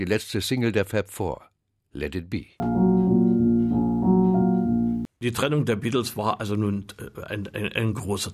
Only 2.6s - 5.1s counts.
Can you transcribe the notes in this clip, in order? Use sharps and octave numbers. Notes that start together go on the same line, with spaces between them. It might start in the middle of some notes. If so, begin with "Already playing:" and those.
Already playing: A#1 F5
F#3
A#2
A#1
A#1
F#3
A#2 F5
A#1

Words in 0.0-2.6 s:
die letzte Single der Fab Four, Let It Be.